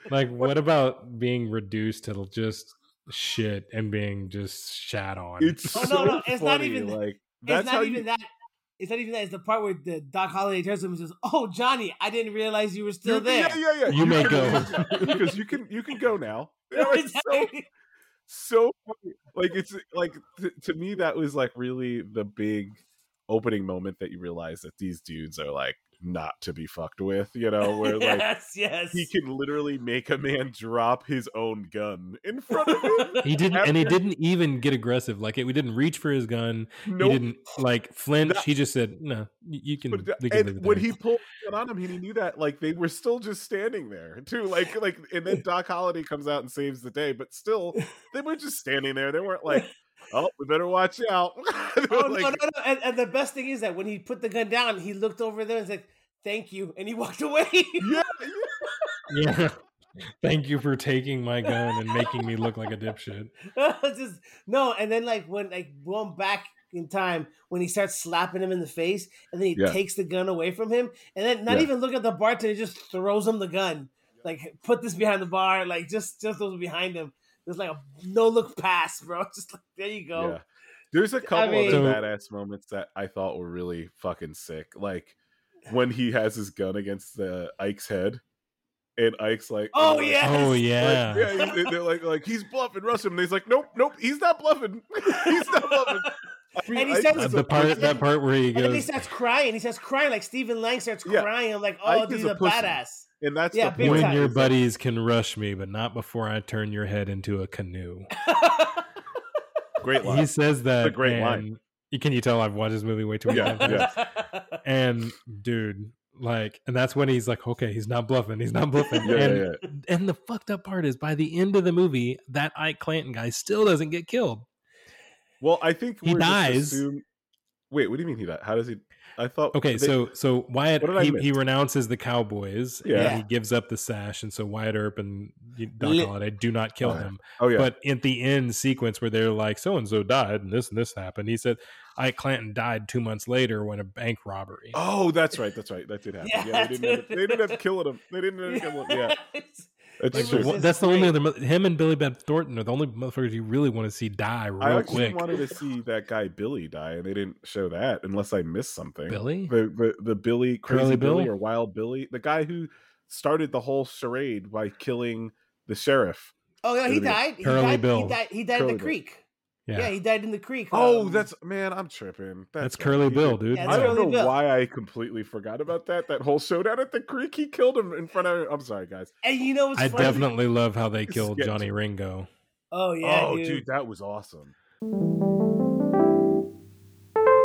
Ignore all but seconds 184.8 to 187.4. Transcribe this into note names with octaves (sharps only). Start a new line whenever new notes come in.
A3
G3
E3
G3
A3
C4
D4
G4
E4
A4
C5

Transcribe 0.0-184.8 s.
Like, what about being reduced to just shit and being just shat on? It's Oh, so no, it's not even- like It's that's not even you. that. It's not even that. It's the part where the Doc Holliday turns to him and says, "Oh, Johnny, I didn't realize you were still there." Yeah, yeah, yeah. You may can go. because you can. You can go now. You know, it's so so funny. like it's like t- to me that was like really the big opening moment that you realize that these dudes are like not to be fucked with. You know, where like yes, yes. he can literally make a man drop his own gun in front of him. He didn't, and he didn't even get aggressive. Like it, we didn't reach for his gun. Nope. He didn't like flinch. That- he just said, "No, you you can." Put it we can and when he pulled the gun on him, he knew that like they were still just standing there too. Like like, and then Doc Holliday comes out and saves the day, but still they were just standing there. They weren't like, oh, we better watch out. Oh like, no, no, no! And, and the best thing is that when he put the gun down, he looked over there and said, "Thank you," and he walked away. Yeah, yeah. Thank you for taking my gun and making me look like a dipshit. Just no, and then like when like going back in time when he starts slapping him in the face, and then he Yeah. takes the gun away from him, and then not Yeah. even look at the bartender, he just throws him the gun. Like put this behind the bar, like just just those behind him. There's like a no look pass, bro. Just like there you go. yeah. There's a couple mean- other badass moments that I thought were really fucking sick. Like when he has his gun against the Ike's head, and Ike's like, Oh, like, yeah. Oh Like, yeah. yeah, he- they're like, like he's bluffing, rush him. And he's like, nope, nope, he's not bluffing. he's not bluffing. I mean, And he Ike starts- Uh, the part pussy. that part where he goes, And then he starts crying. He starts crying like Stephen Lang starts Yeah. crying. I'm like, oh, Ike dude, is he's a a badass. and that's Yeah, the big "You point. and your buddies can rush me, but not before I turn your head into a canoe." Great line. He says that. It's a great and line. Can you tell I've watched this movie way too many Yeah, times? yeah. And dude, like, and that's when he's like, "Okay, he's not bluffing. He's not bluffing." Yeah, and yeah, yeah. and the fucked up part is, by the end of the movie, that Ike Clanton guy still doesn't get killed. Well, I think He we're just dies. assume- Wait, what do you mean he died? How does he? I thought. Okay, they- so so Wyatt What did I he, he renounces the Cowboys. Yeah. and he gives up the sash, and so Wyatt Earp and Doc Lit- Holliday do not kill him. oh yeah, But at the end sequence where they're like, so and so died, and this and this happened, he said Ike Clanton died two months later when a bank robbery. oh, that's right, that's right, that did happen. Yeah, Yeah, they, didn't end up, dude. they didn't end up killing him. They didn't end up killing him. Yeah, It's- that's Like, true. was wha- just that's the only other him and Billy Bob Thornton are the only motherfuckers you really want to see die real quick. I actually quick. wanted to see that guy Billy die, and they didn't show that unless I missed something. Billy? the the, the Billy, crazy Curly Bill? Billy, or Wild Billy, the guy who started the whole charade by killing the sheriff. oh yeah, he It'll be died. He died. Bill. He died. He died in the Bill. creek. Yeah, Yeah. he died in the creek. Oh, Um, that's man, I'm tripping. that's guy. Curly Bill, dude. Yeah, I don't Curly know Bill. why I completely forgot about that. That whole showdown at the creek, he killed him in front of. I'm sorry, guys. and you know what's I funny? definitely love how they killed sketchy. Johnny Ringo. Oh yeah, oh, dude. dude. that was awesome.